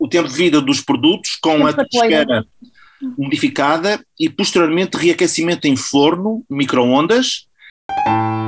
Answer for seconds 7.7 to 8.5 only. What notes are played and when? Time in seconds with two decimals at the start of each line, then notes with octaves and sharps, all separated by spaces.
7.89 G5
7.97 G#5
8.06 A2 G5 A5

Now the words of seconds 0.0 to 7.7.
O tempo de vida dos produtos com a tisqueira modificada e posteriormente reaquecimento em forno, microondas,